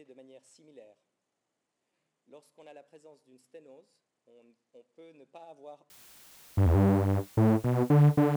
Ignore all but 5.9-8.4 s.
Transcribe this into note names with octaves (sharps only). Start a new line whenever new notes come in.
G2
E2
G2
A2
B2
D3
D3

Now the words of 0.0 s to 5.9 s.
de manière similaire. Lorsqu'on a la présence d'une sténose, on, peut ne pas avoir